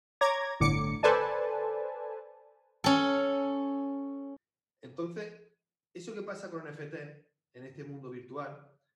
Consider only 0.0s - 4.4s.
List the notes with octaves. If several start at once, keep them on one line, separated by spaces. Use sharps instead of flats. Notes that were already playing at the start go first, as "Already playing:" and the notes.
C#5 A#5 D6 G#6 A#6
G1 A2 D3 D6 C#7
A4 B4 C5 D5 G#5 A5
C#4 A4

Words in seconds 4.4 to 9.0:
Entonces, eso que pasa con NFT en este mundo virtual,